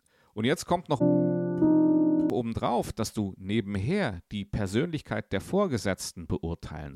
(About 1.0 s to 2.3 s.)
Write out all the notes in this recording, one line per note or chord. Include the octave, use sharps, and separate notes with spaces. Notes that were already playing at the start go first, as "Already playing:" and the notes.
Already playing: C3 F3 D4
D#4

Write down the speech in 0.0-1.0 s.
Und jetzt kommt noch